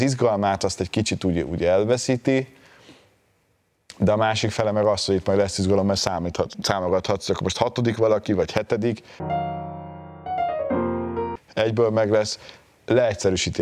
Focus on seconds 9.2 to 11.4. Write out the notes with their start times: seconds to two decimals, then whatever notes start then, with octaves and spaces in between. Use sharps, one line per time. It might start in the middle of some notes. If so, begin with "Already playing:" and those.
Already playing: F2 D#3 F#3
9.30 F5
10.26 F#5
10.38 F5
10.49 D#5
10.59 C#5
10.70 F2 C3 F3 A#3 C5
11.16 A#4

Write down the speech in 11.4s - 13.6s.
egyből meg lesz, leegyszerűsíti